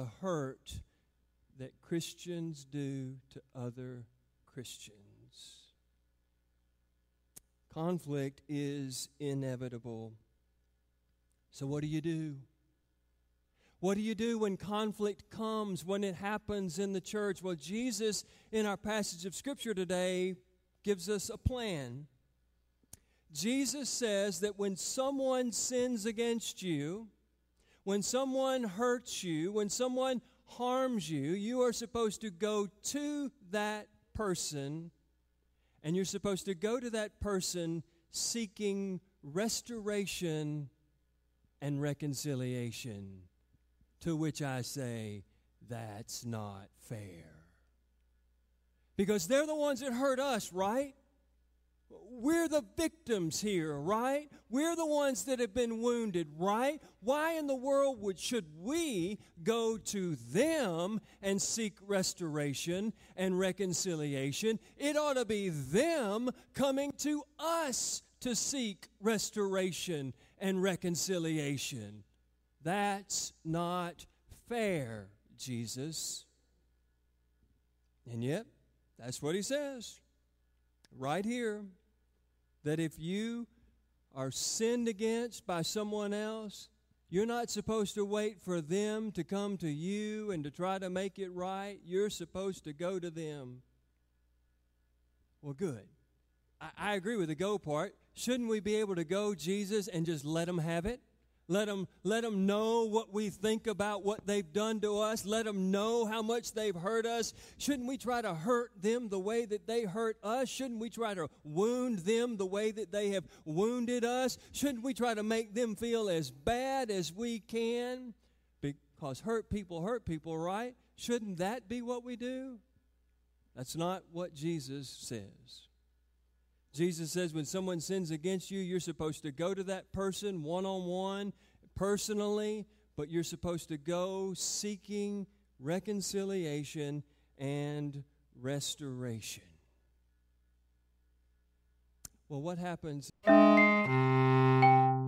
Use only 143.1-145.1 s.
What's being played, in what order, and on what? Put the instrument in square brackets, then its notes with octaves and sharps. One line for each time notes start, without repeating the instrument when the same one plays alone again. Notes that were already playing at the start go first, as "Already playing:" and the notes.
[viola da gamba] G#3 [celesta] D4 E5
[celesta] C7
[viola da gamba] C3
[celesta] G5